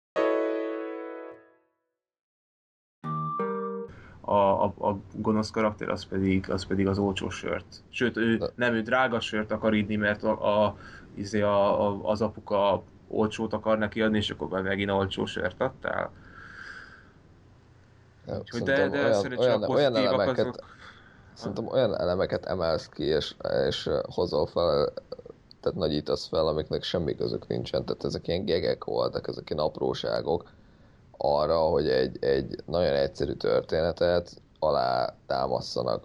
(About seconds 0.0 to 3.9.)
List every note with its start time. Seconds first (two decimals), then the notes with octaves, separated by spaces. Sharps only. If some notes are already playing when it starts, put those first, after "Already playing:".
0.16 E4 F#4 A4 B4 C#5 D#5
3.04 D#2 D6
3.40 G3 A#4